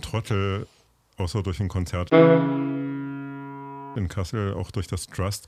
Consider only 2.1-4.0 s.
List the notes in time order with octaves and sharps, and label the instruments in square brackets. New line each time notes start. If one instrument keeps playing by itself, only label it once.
[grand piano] C#3 [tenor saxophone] E3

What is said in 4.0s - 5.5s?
in Kassel auch durch das Trust